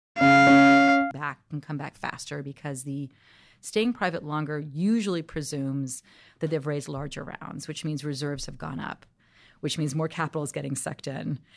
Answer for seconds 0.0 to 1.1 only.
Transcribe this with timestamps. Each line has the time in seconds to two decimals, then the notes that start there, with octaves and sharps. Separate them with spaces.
0.20 C#3 F5
0.47 C#4